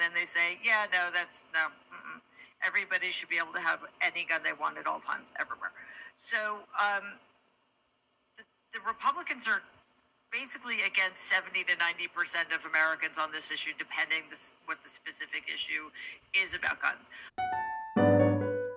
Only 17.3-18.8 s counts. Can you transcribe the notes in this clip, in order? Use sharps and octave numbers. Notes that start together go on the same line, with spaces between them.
F#5
A5
G#2 F#3 B3 D4 D5
C#5
B4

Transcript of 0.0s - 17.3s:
then they say, "Yeah, no, that's no." Mm-mm. Everybody should be able to have any gun they want at all times, everywhere. So um, the, Republicans are basically against 70 to 90 percent of Americans on this issue, depending this, what the specific issue is about guns.